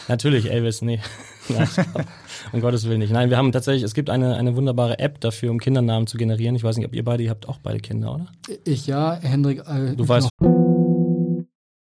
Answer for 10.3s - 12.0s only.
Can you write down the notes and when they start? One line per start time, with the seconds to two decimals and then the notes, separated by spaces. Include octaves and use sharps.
10.41 E3 F3 B3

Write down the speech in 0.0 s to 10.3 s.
Natürlich Elvis, nee. Nein, um Gottes Willen nicht. Nein, wir haben tatsächlich, es gibt eine, eine wunderbare App dafür, um Kindernamen zu generieren. Ich weiß nicht, ob ihr beide, ihr habt auch beide Kinder, oder? Ich ja, Hendrik. Äh, Du weißt noch.